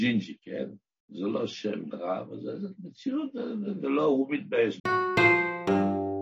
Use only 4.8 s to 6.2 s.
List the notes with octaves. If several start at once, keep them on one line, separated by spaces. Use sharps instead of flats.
F#4
F3 C5
G2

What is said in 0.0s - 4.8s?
ג'ינג'י, כן? זה לא שם רע, אבל זה, זה מציאות, ולא הוא מתבייש